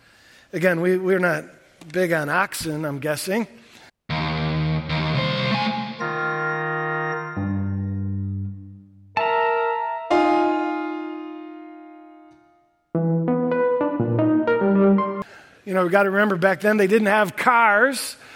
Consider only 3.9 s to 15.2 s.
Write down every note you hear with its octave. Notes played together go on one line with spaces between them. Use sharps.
D#2
D#2
C2 C5
A3 G#5
D#3 F4 A#6
G2
A#4 E5 A5 A#5
D#4 F4 F5 G#5
E3
B3
B4
D4
A#2
D#4
A#4
G3
G3
C6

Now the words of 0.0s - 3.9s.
Again, we, we're not big on oxen, I'm guessing.